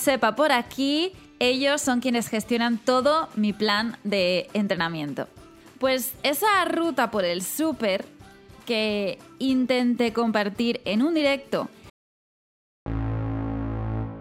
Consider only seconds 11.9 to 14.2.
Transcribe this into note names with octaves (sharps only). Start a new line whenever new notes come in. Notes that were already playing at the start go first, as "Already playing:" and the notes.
A1